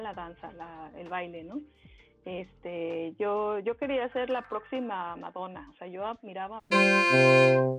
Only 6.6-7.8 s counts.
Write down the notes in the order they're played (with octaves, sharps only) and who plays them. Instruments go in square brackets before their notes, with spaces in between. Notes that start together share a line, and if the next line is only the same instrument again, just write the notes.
[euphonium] G3 [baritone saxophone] F4 [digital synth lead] C5
[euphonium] C3